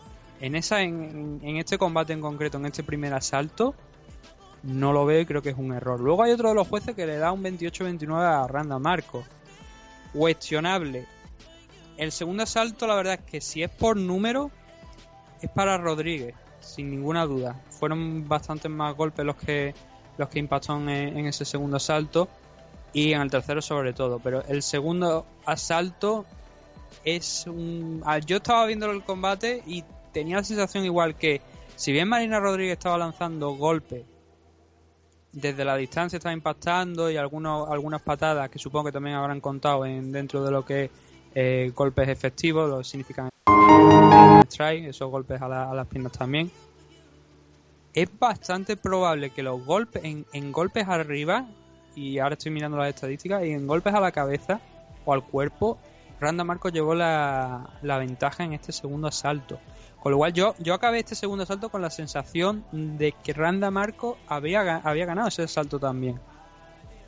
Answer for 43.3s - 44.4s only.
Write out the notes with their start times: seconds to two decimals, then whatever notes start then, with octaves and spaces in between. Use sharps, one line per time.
43.47 G#2 C6
43.69 D#3 G#3 A#5
43.90 G#2 A#5
44.11 D#3 G#3 G#5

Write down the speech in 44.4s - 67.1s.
strike, esos golpes a, las piernas también. Es bastante probable que los golpes, en, en, golpes arriba, y ahora estoy mirando las estadísticas, y en golpes a la cabeza o al cuerpo, Randa Marcos llevó la, la ventaja en este segundo asalto. Con lo cual yo, yo acabé este segundo asalto con la sensación de que Randa Marco había, había ganado ese asalto también.